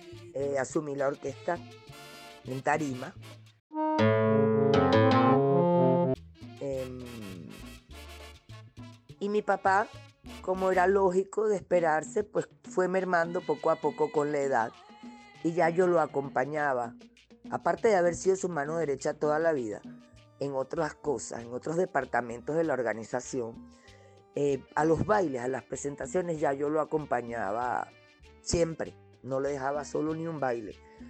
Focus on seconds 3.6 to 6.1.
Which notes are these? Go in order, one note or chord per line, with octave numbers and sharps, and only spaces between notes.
D#4
A2 A3
C#3
C#3
F#2 C4
A2
C4
A#2
C#3
F3
C3
C3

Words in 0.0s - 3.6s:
eh, asumí la orquesta en Tarima.